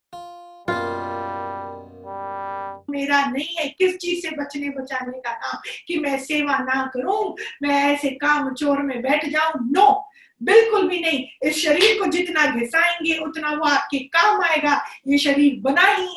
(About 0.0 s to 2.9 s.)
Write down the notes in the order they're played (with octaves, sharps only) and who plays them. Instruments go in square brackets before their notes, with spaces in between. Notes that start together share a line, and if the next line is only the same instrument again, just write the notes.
[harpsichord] F4
[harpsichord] F#2 B2 A#3 [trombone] G3 [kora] F4
[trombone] G3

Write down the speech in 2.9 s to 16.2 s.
मेरा नहीं है। किस चीज़ से बचने बचाने का काम? कि मैं सेवा ना करूँ, मैं ऐसे काम चोर में बैठ जाऊँ? No no! बिल्कुल भी नहीं। इस शरीर को जितना घिसाएँगे, उतना वो आपके काम आएगा। ये शरीर बना ही